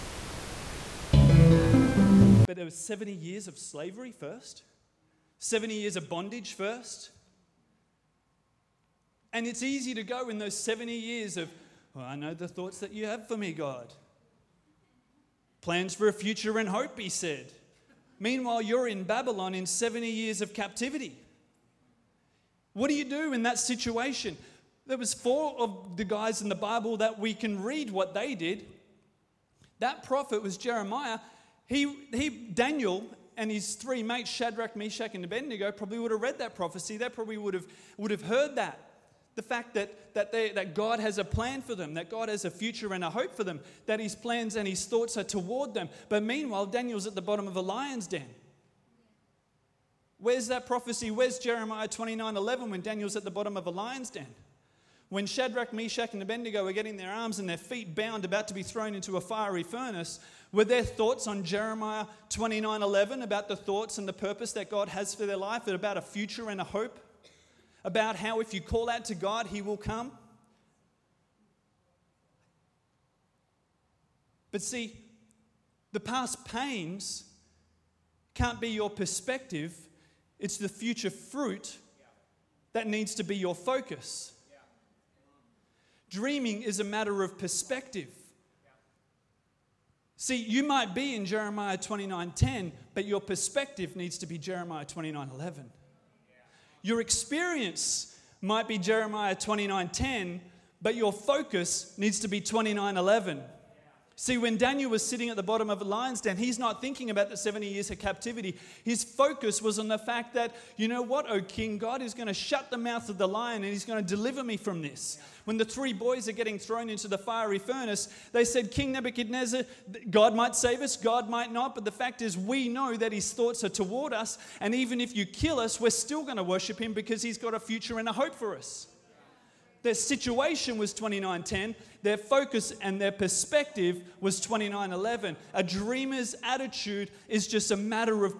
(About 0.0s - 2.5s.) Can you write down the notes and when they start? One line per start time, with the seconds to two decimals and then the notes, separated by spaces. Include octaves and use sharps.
1.13 C#2
1.29 E3
1.51 A2
1.74 C4
1.97 G3
2.20 A2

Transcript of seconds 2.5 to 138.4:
But it was 70 years of slavery first, 70 years of bondage first. And it's easy to go in those 70 years of Well, I know the thoughts that you have for me, God. Plans for a future and hope, he said. Meanwhile, you're in Babylon in 70 years of captivity. What do you do in that situation? There was four of the guys in the Bible that we can read what they did. That prophet was Jeremiah. He, he Daniel and his three mates, Shadrach, Meshach, and Abednego, probably would have read that prophecy. They probably would have, would have heard that. The fact that, that, they, that God has a plan for them, that God has a future and a hope for them, that his plans and his thoughts are toward them. But meanwhile, Daniel's at the bottom of a lion's den. Where's that prophecy? Where's Jeremiah 29 11 when Daniel's at the bottom of a lion's den? When Shadrach, Meshach, and Abednego were getting their arms and their feet bound, about to be thrown into a fiery furnace, were their thoughts on Jeremiah 29 11 about the thoughts and the purpose that God has for their life, about a future and a hope? About how if you call out to God, He will come? But see, the past pains can't be your perspective, it's the future fruit that needs to be your focus. Dreaming is a matter of perspective. See, you might be in Jeremiah 29:10, but your perspective needs to be Jeremiah 29:11. Your experience might be Jeremiah 29:10, but your focus needs to be 29:11. See, when Daniel was sitting at the bottom of a lion's den, he's not thinking about the 70 years of captivity. His focus was on the fact that, you know what, O king, God is going to shut the mouth of the lion and he's going to deliver me from this. When the three boys are getting thrown into the fiery furnace, they said, King Nebuchadnezzar, God might save us, God might not, but the fact is, we know that his thoughts are toward us, and even if you kill us, we're still going to worship him because he's got a future and a hope for us. Their situation was 2910. Their focus and their perspective was 2911. A dreamer's attitude is just a matter of